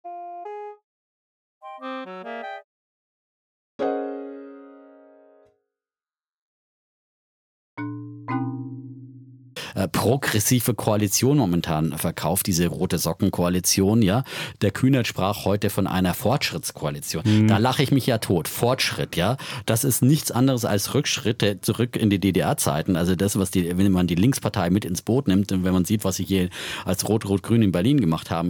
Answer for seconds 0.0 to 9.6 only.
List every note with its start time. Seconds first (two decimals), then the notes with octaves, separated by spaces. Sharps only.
0.05 F4
0.45 G#4
1.62 D#5 G5 C6
1.81 C4 D6 D#6
2.06 F#3 E6
2.23 A#3 G#4 D5 E5
2.43 G5
3.79 C#4 G#4 A#4 C5 D#5 F#5
7.78 A#2 D4 F#6
8.28 B2 C4 C#4 E4 G5 F#6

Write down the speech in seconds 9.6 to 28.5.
äh, progressive Koalition momentan verkauft, diese rote Sockenkoalition. Ja, der Kühnert sprach heute von einer Fortschrittskoalition. Da lache ich mich ja tot. Fortschritt, ja, das ist nichts anderes als Rückschritte zurück in die DDR-Zeiten. Also das, was die, wenn man die Linkspartei mit ins Boot nimmt und wenn man sieht, was sie hier als Rot-Rot-Grün in Berlin gemacht haben.